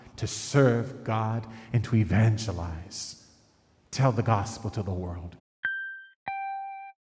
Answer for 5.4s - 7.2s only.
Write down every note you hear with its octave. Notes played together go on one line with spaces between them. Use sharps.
G6
G5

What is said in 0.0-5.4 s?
to serve God, and to evangelize, tell the gospel to the world.